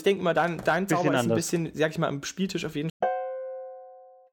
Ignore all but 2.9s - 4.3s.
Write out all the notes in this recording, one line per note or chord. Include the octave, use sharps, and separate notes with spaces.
C5 F#5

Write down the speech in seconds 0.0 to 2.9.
denke mal, dein, dein Zauber ist ein anders. bisschen, sag ich mal, am Spieltisch auf jeden